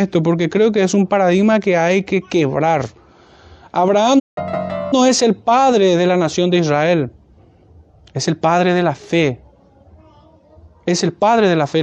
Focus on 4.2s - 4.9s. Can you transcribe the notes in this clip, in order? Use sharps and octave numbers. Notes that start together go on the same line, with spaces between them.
F#1 D#5 F5
E5
F#1 D#5 F5
D5 E5